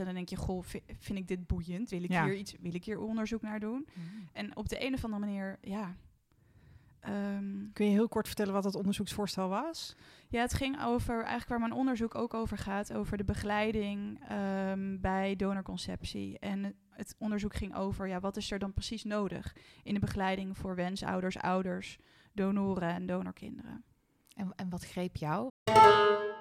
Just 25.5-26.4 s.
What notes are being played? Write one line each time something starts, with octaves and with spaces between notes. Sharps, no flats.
A3
A4
G#3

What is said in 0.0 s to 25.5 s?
En dan denk je, goh, vi- vind ik dit boeiend? Wil ik, hier, iets, wil ik hier onderzoek naar doen? En op de een of andere manier, ja. Ehm, Kun je heel kort vertellen wat dat onderzoeksvoorstel was? ja, het ging over, eigenlijk waar mijn onderzoek ook over gaat, over de begeleiding ehm, bij donorconceptie. En het onderzoek ging over, ja, wat is er dan precies nodig in de begeleiding voor wensouders, ouders, donoren en donorkinderen? En, en wat greep jou?